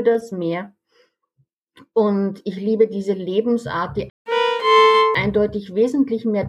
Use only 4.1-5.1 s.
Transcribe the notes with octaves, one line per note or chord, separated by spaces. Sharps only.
A#4 B4
A4 C6